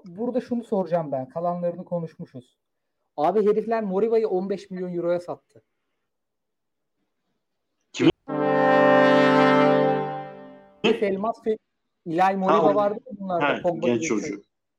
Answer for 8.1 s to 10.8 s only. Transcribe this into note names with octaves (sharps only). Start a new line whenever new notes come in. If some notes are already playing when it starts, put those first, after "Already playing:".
D3 G3 C4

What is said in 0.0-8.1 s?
Burada şunu soracağım ben. Kalanlarını konuşmuşuz. Abi herifler Moriva'yı 15 milyon euroya sattı. Kimi?